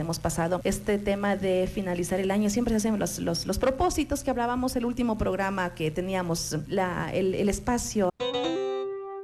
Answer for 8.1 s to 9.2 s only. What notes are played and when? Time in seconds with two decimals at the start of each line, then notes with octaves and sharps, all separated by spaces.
8.20 B3 C4
8.31 B3 C#4
8.44 C4 E4
8.56 G4